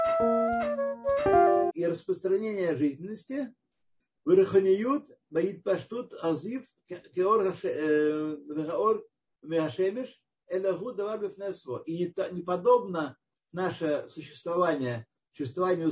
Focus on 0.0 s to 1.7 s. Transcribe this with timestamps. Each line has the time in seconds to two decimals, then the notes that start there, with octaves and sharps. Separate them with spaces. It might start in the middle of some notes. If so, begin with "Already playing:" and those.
Already playing: E5
0.20 A#3
0.48 F5
0.63 D5
0.77 C#5
1.05 C#5
1.19 D5
1.26 G4
1.33 F4 F5
1.47 D5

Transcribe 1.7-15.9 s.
и распространение жизненности, выраханиют, баит паштут азив, кеор меашемиш, элагу давар бифнесво. И не подобно наше существование, существованию